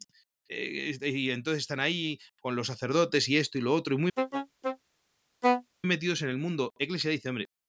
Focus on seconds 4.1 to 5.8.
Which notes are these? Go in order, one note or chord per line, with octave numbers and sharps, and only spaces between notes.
C4
C#4
C4
B3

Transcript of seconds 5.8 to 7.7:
metidos en el mundo. Iglesia dice, hombre,